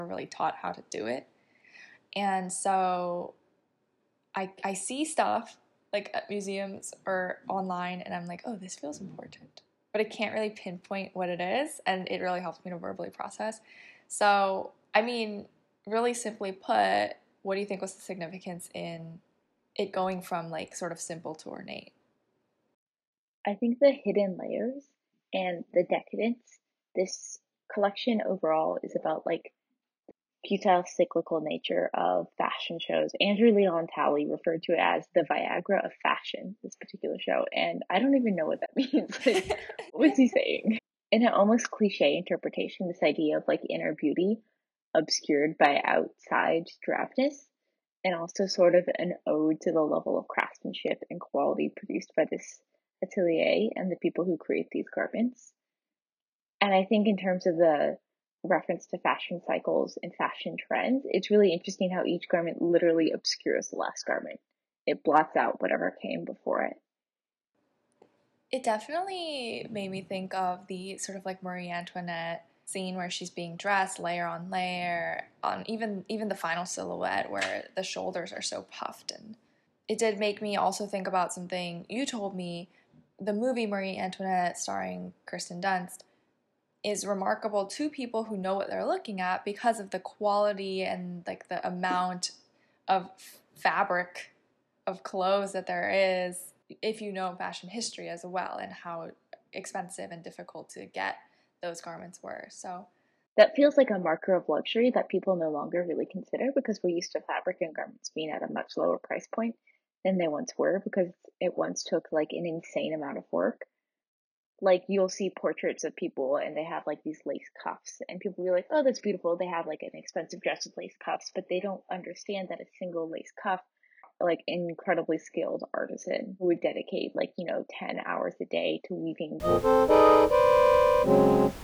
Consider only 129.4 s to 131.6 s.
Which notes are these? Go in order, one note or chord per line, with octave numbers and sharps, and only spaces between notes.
F2 A#2 F3 D#5
C4 A4 C5
D#4 G#4 A4 B4 D5 D#5
B4 C5 D5
C#3 F#3 G#3 C4